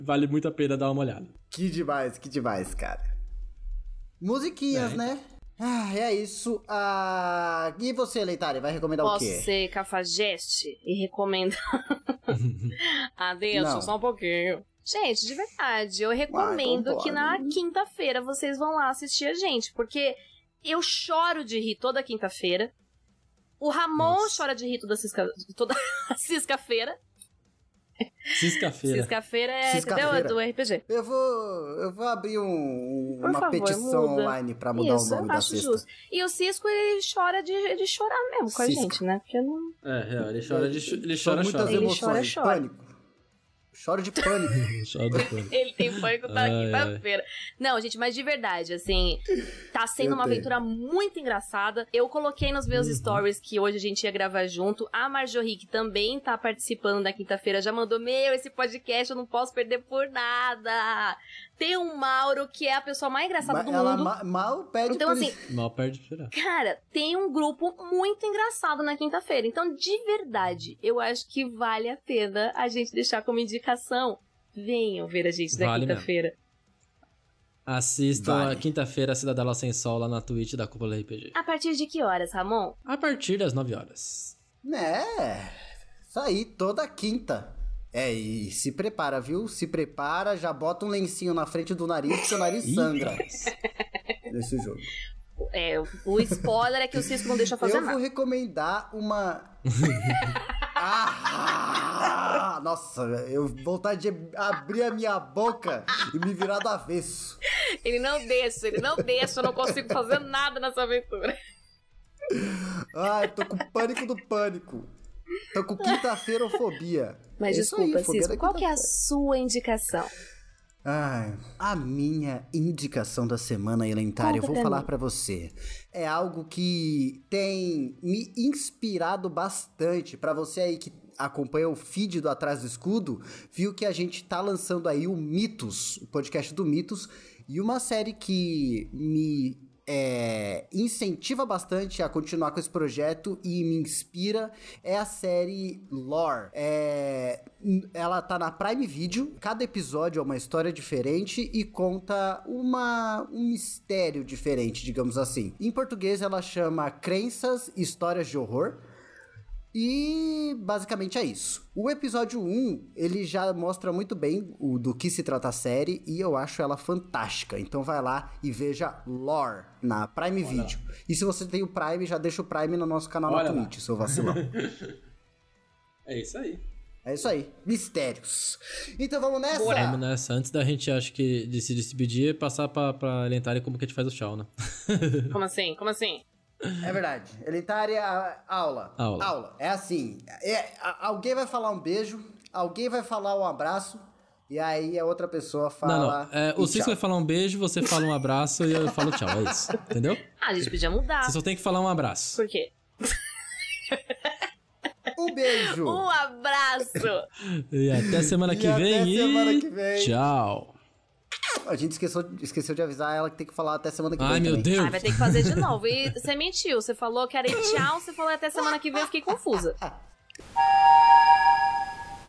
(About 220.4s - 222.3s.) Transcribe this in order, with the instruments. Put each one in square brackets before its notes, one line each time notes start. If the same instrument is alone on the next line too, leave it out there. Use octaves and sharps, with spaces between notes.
[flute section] G5 A#5 G#6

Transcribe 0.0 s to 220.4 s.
vale muito a pena dar uma olhada. Que demais, que demais, cara. Musiquinhas, é. né? Ah, é isso. Ah, e você, Leitária, vai recomendar Posso o quê? Posso ser cafajeste e recomendar. ah, deixa só um pouquinho. Gente, de verdade, eu recomendo ah, que na quinta-feira vocês vão lá assistir a gente, porque eu choro de rir toda quinta-feira. O Ramon Nossa. chora de rir toda cisca-feira. Cisca-feira. Cisca-feira é Cisca entendeu? do RPG. Eu vou, eu vou abrir um, uma favor, petição muda. online pra mudar Isso, o nome da Cisca. Justo. E o Cisco, ele chora de, de chorar mesmo com Cisco. a gente, né? Porque não... É, ele chora de ele chora, muitas chora. emoções, ele chora, pânico. Choro de pânico. Choro de pânico. Ele tem pânico na quinta-feira. Não, gente, mas de verdade, assim, tá sendo Eu uma tenho. aventura muito engraçada. Eu coloquei nos meus uhum. stories que hoje a gente ia gravar junto. A Marjorie, que também tá participando da quinta-feira, já mandou: Meu, esse podcast eu não posso perder por nada. Tem um Mauro, que é a pessoa mais engraçada do ela mundo. Ma mal perde Então, assim. Mal perde chorar. Cara, tem um grupo muito engraçado na quinta-feira. Então, de verdade, eu acho que vale a pena a gente deixar como indicação. Venham ver a gente na vale quinta-feira. Assistam vale. a quinta-feira Cidadela Sem Sol lá na Twitch da Cúpula RPG. A partir de que horas, Ramon? A partir das 9 horas. É, isso aí, toda quinta. É, e se prepara, viu? Se prepara, já bota um lencinho na frente do nariz, porque o nariz sangra nesse jogo. É, o spoiler é que o Cisco não deixa fazer eu nada. Eu vou recomendar uma. ah, nossa, eu vontade de abrir a minha boca e me virar do avesso. Ele não deixa, ele não deixa, eu não consigo fazer nada nessa aventura. Ai, tô com pânico do pânico. Tô com quinta-feira-fobia. Mas Isso desculpa, aí, Cisco, qual que é a sua indicação? Ai, a minha indicação da semana elentária, eu vou falar para você. É algo que tem me inspirado bastante para você aí que acompanha o feed do Atrás do Escudo, viu que a gente tá lançando aí o Mitos, o podcast do Mitos, e uma série que me é, incentiva bastante a continuar com esse projeto e me inspira é a série Lore. É, ela tá na Prime Video, cada episódio é uma história diferente e conta uma, um mistério diferente, digamos assim. Em português ela chama Crenças, Histórias de Horror. E basicamente é isso. O episódio 1, ele já mostra muito bem o do que se trata a série e eu acho ela fantástica. Então vai lá e veja Lore na Prime Olha. Video. E se você tem o Prime, já deixa o Prime no nosso canal Olha na Twitch, lá. seu vacilão. é isso aí. É isso aí. Mistérios. Então vamos nessa? Bora. Vamos nessa. Antes da gente, acho que, de se despedir, passar pra, pra Lentária como que a gente faz o tchau, né? como assim? Como assim? É verdade. Elitária, aula. Aula. Aula. É assim: é, alguém vai falar um beijo, alguém vai falar um abraço, e aí a outra pessoa fala. Não, não. É, o Cisco vai falar um beijo, você fala um abraço e eu falo tchau. É isso. Entendeu? Ah, a gente podia mudar. Você só tem que falar um abraço. Por quê? Um beijo. Um abraço. e até semana que e vem. Até semana que vem. Tchau. A gente esqueceu, esqueceu de avisar ela que tem que falar até semana que Ai, vem. Ai, meu também. Deus. Ah, vai ter que fazer de novo. E você mentiu. Você falou que era tchau, você falou até semana que vem, eu fiquei confusa.